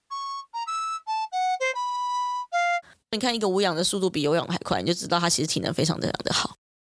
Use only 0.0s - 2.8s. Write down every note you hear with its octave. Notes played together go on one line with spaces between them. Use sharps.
C#6
A#5
E6
A5
F#5
C5
B5
F5